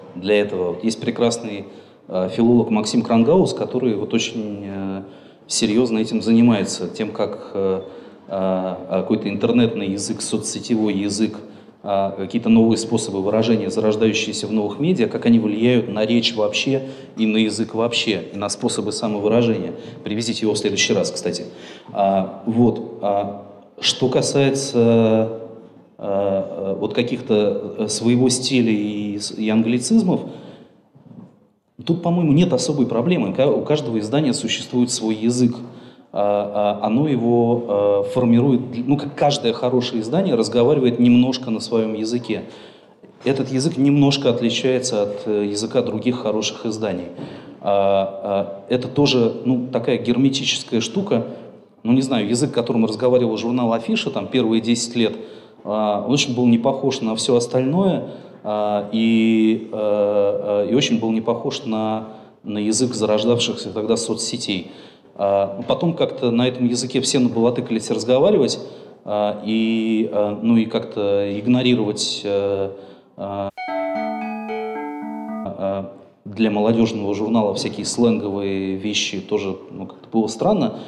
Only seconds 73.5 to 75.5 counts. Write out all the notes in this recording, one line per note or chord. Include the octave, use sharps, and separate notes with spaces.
F#5
D4 E5
A3 F#5
A3 G#5
A4 F#5
D4
A3
A3